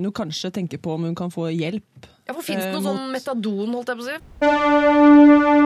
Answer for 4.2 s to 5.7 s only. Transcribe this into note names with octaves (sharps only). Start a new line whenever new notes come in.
D4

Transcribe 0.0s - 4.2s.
hun jo kanskje tenke på om hun kan få hjelp. Ja, for Fins det eh, noe sånn metadon, holdt jeg på å si?